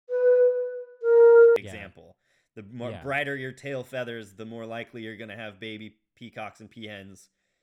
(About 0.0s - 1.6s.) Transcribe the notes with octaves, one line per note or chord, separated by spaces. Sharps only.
B4
A#4